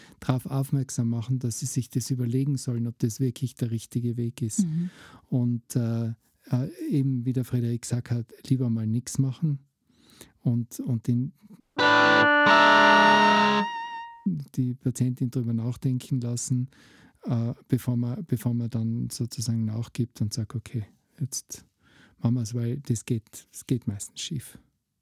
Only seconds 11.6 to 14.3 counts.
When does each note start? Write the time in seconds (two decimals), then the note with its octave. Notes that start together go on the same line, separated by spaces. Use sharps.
11.80 A2 D4 B4
12.47 G#3 E5 A#5